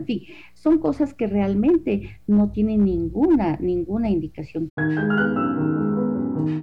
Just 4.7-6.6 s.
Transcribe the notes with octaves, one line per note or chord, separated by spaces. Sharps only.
D#3 G#6
G#3 G6
F6
B3 F#6
F#2 E6
D#3
G#3
B3
F#2
D#3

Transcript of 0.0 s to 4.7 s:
fin, son cosas que realmente no tienen ninguna, ninguna indicación